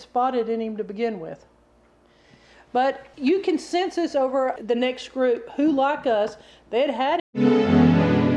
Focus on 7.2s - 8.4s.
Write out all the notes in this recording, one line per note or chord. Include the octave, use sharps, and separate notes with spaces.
C#3 G#3 B3 A4
F#2 E3 G#3 B3 C#4
B2 G#3 B3 D4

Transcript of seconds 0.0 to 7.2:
spot it in him to begin with. But you can sense this over the next group who, like us, they'd had